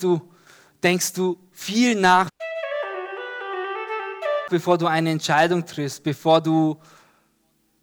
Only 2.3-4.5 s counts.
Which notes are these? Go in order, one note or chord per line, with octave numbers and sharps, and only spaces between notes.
E5
E5
C#5
D5
G4
F#4
G4
B4
G4
F#4
G4
A4
A4
G4
E5
D5